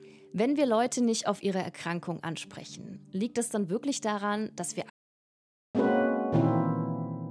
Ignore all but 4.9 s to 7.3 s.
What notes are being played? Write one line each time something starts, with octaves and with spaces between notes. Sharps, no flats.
G#3 A#3 C4 C#4 F#4 B4
A#2 D#3 E3 A#3 C4 E4